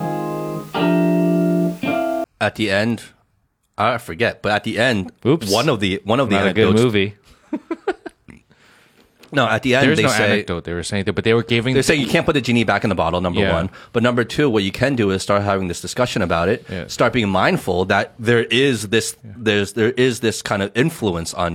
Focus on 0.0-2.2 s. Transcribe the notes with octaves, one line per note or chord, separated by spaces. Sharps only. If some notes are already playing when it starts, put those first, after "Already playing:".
Already playing: D#3 G#3 C4 F4 G#4
F3 A3 D4 G4 A#4
C4 E4 A4 D5 F5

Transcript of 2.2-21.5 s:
at the end, I forget, but at the end, Oops. one of the one of the Not a good movie. No, at the end There's they no say anecdote they were saying, that, but they were giving. they say you can't put the genie back in the bottle. Number Yeah. one, but number two, what you can do is start having this discussion about it. Yeah. Start being mindful that there is this there's there is this kind of influence on